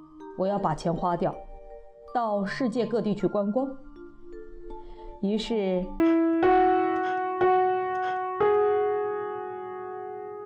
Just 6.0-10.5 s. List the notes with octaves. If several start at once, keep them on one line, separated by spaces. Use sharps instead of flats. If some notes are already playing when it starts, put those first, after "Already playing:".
Already playing: E4
F#4
F#4
G#4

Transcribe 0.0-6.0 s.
我要把钱花掉，到世界各地去观光。”于是，